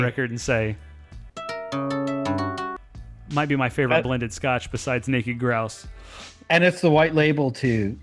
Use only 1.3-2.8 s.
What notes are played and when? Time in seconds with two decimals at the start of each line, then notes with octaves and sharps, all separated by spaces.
1.37 E5
1.49 A#4
1.72 C#3
1.90 A4
2.07 E5
2.25 G2
2.38 F#4
2.57 F#4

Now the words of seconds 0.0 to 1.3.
on record and say